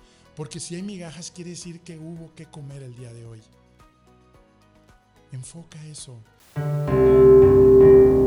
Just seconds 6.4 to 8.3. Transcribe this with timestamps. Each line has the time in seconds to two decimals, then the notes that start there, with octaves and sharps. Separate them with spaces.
6.56 D3
6.87 C2
7.06 A3
7.42 G2
7.80 D#1